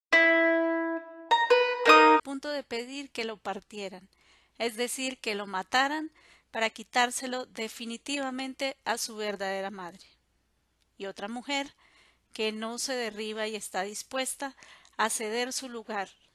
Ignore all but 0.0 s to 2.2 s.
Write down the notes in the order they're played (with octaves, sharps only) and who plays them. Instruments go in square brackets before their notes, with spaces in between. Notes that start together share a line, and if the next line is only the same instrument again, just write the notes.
[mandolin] E4
A#5
B4
A#3 D#4 D#6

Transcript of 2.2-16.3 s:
punto de pedir que lo partieran es decir, que lo mataran para quitárselo definitivamente a su verdadera madre. Y otra mujer que no se derriba y está dispuesta a ceder su lugar